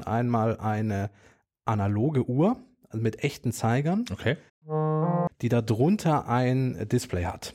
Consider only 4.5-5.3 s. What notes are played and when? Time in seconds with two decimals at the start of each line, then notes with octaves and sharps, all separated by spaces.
4.64 D#3
5.03 F3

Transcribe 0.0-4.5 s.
Einmal eine analoge Uhr mit echten Zeigern, okay.